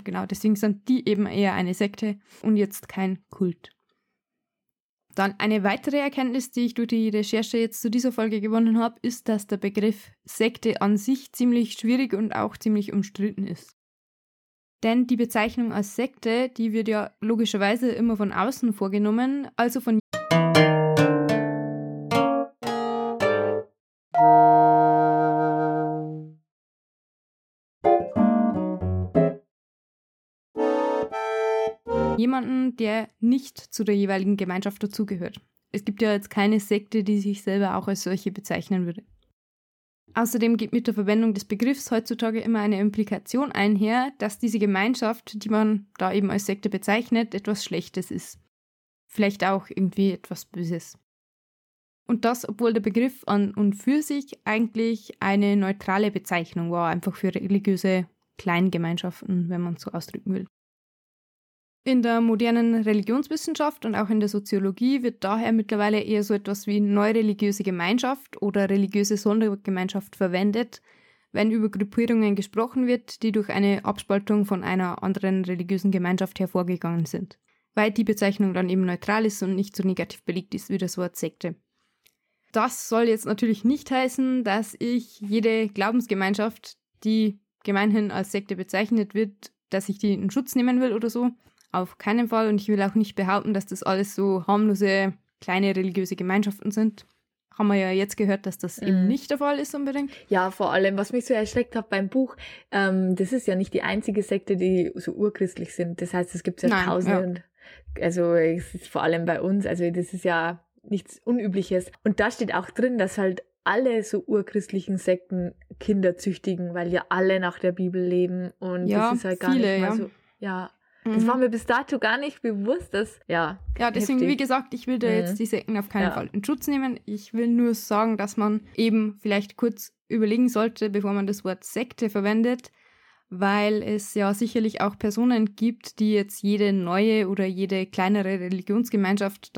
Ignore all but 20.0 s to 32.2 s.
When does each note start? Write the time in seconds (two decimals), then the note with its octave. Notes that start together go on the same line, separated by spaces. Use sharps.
20.13 D#5
20.31 E3 B3
20.55 D#3 A#4 D5 G#5 C6
20.97 D3 C4
21.29 A3
22.11 A#3 C#4
22.63 D3 A#3 G#4
23.20 G#2 G3 A4 D5
24.14 D#3 F5 A#5
27.84 F4 G#4 B4 D5 F5 G5
28.00 C5
28.16 G#3 A#3 D4 D#4
28.54 F#3 D#4
28.81 F#2
29.15 E3 C4 G#4 C5 C#5 E5
30.57 B3 C#4 D#4 A4
31.12 A4 E5 G5
31.88 D#2 C4 A#4